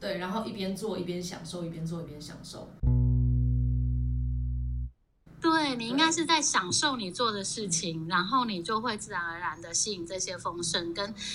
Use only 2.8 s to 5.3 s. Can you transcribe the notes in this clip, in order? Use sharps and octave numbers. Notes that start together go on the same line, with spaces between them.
B1 B2